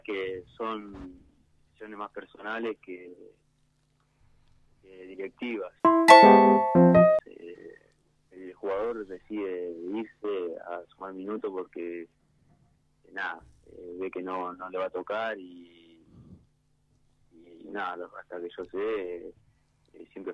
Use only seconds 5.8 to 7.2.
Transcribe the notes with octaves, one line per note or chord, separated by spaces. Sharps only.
E4 C6
C5 E5 A5 C#6 B6
G#3 B3 G4
F3 C4
D#5